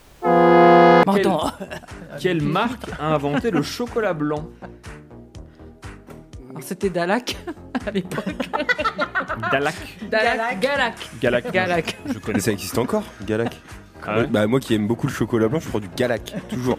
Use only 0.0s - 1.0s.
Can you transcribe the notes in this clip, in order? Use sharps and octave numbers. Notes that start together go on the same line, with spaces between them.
F3 B3 F4 G#4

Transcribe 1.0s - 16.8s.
Bon, Quel- attends. Quelle marque a inventé le chocolat blanc? Alors, c'était Dalac à l'époque. Dalac. Dalac. Galac. Galac. Galac. Je connais Ça existe encore, Galac Ah ouais Bah moi qui aime beaucoup le chocolat blanc, je prends du Galac, toujours.